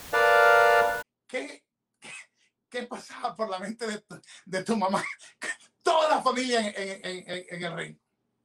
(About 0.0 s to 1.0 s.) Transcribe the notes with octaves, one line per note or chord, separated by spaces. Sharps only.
A#4 B4 D5 F5 A5 A#5